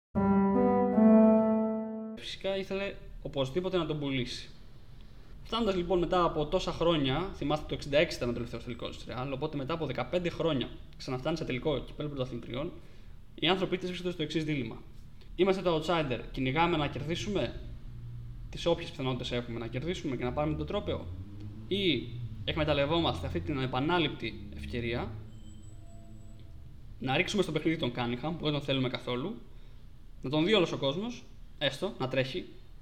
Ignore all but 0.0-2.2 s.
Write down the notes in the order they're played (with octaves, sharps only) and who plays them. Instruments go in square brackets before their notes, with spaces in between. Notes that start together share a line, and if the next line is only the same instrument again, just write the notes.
[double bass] G3
B3
A3